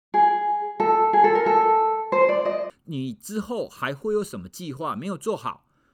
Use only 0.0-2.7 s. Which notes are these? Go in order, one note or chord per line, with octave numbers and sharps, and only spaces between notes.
G#4
A4
G#4
A4
A#4
A4
C5
D5
D#5